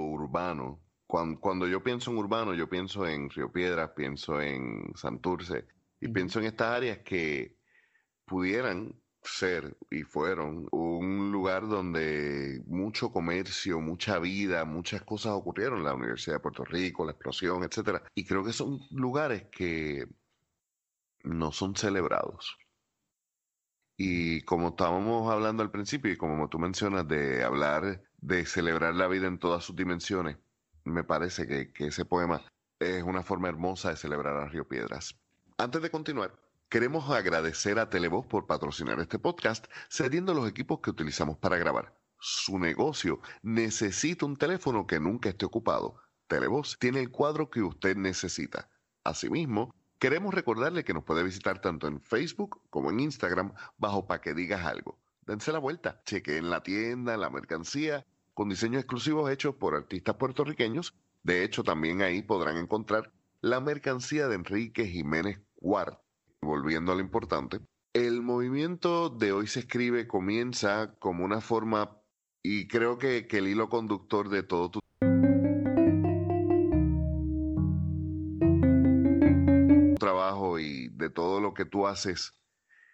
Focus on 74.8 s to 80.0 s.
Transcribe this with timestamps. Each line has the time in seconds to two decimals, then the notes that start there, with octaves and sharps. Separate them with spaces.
75.02 G#2 F3 C4
75.23 C#4
75.44 D4
75.66 C4
75.77 E4
75.87 G2 E3 D#4
76.04 F4
76.08 E4
76.30 F4
76.50 F4
76.72 D2 C3 E3 D#4
77.57 F2 D3 F#3
78.41 F2 C#3 E3 E4
78.63 C4
78.85 C4
79.05 C#4
79.22 D4
79.26 F2 C#3 F3 C#4
79.48 C#4
79.69 D4